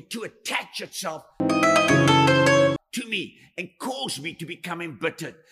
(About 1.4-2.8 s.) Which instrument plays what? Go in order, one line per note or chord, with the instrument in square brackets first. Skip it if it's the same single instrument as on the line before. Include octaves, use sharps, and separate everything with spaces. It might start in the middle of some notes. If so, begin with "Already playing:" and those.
Already playing: [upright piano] G#2 E3 C4 D#4
[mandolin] D#5
E5
D#5
[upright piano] F#2 C#3 E3 [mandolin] C#5
[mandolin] A4
C5
C#5